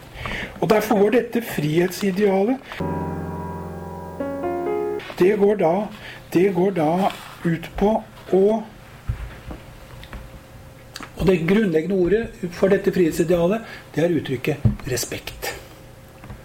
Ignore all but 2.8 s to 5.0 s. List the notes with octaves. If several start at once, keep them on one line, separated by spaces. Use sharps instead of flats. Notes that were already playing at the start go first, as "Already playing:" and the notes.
Already playing: F1 F2 D#3 F#3 C#4
C#4
F4
G#4